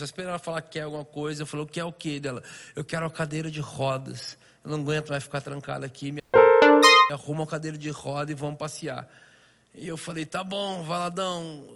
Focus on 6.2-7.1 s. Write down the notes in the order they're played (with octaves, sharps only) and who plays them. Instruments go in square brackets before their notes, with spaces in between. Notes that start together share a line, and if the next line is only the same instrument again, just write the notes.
[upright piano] A4 A#4 C5
[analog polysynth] D4
C6 D#6 A#6